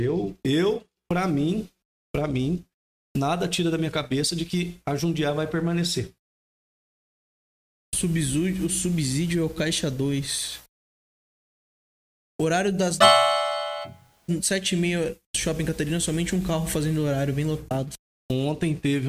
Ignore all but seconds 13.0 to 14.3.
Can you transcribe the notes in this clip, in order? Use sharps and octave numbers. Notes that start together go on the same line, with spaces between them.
D5 E5 F#5 G#5 C6 C#6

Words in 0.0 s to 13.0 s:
Eu, eu para mim, para mim, nada tira da minha cabeça de que a Jundiá vai permanecer. Subsídio, o subsídio é o Caixa 2. Horário das